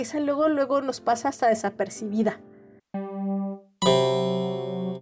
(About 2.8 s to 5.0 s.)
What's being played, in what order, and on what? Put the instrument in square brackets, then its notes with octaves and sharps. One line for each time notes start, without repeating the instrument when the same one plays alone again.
[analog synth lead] G3
[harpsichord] C3 B5 [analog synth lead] F#3